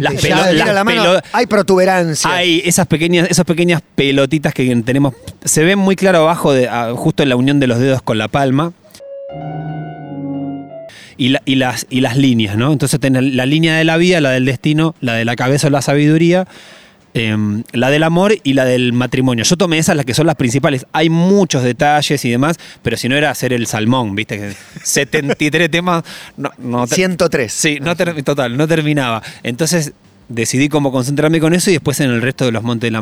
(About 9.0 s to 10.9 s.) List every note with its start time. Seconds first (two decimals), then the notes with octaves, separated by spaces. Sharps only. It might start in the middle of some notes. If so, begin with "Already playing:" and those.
Already playing: C#5
9.29 D2 C3 D#3 F5
9.41 F#5
9.51 F5
9.60 F#5
9.68 F5
9.98 G2 D3 F#3 A#3 C#4
10.34 F5
10.70 E5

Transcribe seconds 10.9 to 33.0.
Y, la- y las, y las líneas, ¿no? Entonces tenés la línea de la vida, la del destino, la de la cabeza o la sabiduría, em, la del amor y la del matrimonio. Yo tomé esas las que son las principales. Hay muchos detalles y demás, pero si no era hacer el salmón, ¿viste? Que 73 temas. No, no te- 103. Sí, no total, no terminaba. Entonces decidí cómo concentrarme con eso y después en el resto de los montes de la